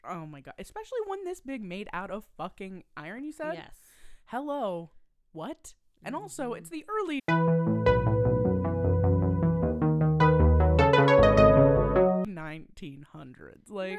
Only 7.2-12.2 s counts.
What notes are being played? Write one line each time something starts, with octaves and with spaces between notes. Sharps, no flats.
E3 B4
E3
A2
B1 B4
A2
B1
F#2
E3
F#2
F#2
F#2
E3
D#2
D#3
D#3
D#3 B4
D#2
F#3
C#3 A4
C#3 B4
C#5
G#1 D#5
G#1 D#5
C#3
G#1
F#3